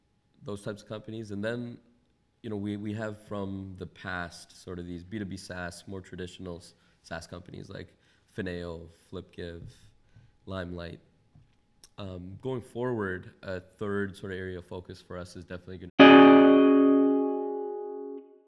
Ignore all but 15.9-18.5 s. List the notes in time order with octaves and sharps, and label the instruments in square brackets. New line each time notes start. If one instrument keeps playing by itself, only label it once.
[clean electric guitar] C#4 F#4 G#4 D5 D#5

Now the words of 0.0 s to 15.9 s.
those types of companies. And then, you know, we, we have from the past sort of these B2B SaaS, more traditional SaaS companies like Fineo, FlipGive, Limelight. Um, going forward, a third sort of area of focus for us is definitely going